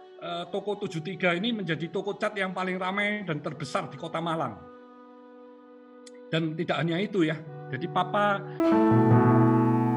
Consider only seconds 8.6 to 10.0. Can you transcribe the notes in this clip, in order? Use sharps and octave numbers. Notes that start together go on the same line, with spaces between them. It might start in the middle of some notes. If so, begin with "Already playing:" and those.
Already playing: E4
A3
B2
B2
E4